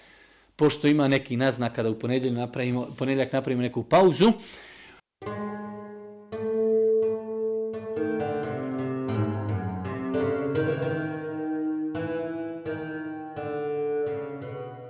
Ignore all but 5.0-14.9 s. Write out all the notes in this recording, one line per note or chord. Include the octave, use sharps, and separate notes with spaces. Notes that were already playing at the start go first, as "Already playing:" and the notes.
G3
G#3
A3
A3
A3
D#3
D3
C3
C3
A2
G#2
F#2
C3
D3
C#3
D#3
E3
D#3
E3
D#3
D3
C#3
B2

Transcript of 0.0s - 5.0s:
pošto ima neki naznaka da u ponedjeljak napravimo, ponedjeljak napravimo neku pauzu.